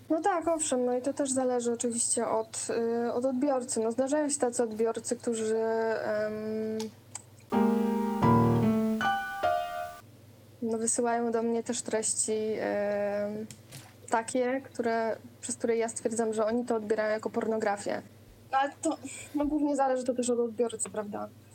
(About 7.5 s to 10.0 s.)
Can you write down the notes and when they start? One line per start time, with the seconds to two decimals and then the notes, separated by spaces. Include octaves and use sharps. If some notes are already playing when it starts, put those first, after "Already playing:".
7.52 G#3 A#3 G4
8.22 D#1 F3 A#3 B5
8.62 A3
9.01 G5 D6 F#6
9.43 D#5 F5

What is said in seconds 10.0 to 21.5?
no wysyłają do mnie też treści takie, które, przez które ja stwierdzam, że oni to odbierają jako pornografię. No, ale to no, głównie zależy to też od odbiorcy, prawda?